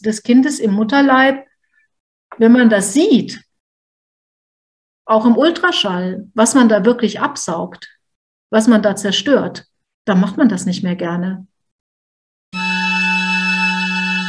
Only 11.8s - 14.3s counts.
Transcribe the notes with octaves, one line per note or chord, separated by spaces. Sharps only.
F#3 A5 E6 F#6 G#6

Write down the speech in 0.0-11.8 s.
des Kindes im Mutterleib. Wenn man das sieht, auch im Ultraschall, was man da wirklich absaugt, was man da zerstört, dann macht man das nicht mehr gerne.